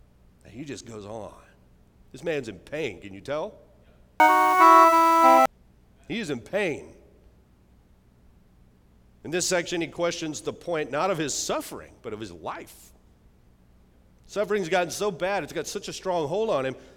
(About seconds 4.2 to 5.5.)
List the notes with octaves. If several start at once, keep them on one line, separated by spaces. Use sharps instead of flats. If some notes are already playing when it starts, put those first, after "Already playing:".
Already playing: D#4 F#5
F#4
E4 E5
E4
C4